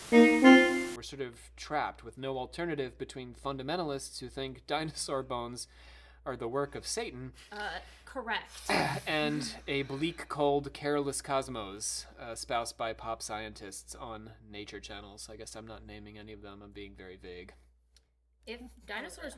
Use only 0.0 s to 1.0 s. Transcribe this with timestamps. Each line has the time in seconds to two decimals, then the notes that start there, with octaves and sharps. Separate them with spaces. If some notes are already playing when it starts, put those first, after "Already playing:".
0.12 A#3 D#4
0.43 C4 F4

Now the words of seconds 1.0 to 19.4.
we're sort of trapped with no alternative between fundamentalists who think dinosaur bones are the work of Satan Uh, correct. and a bleak, cold, careless cosmos uh, espoused by pop scientists on nature channels. I guess I'm not naming any of them. I'm being very vague. If dinosaurs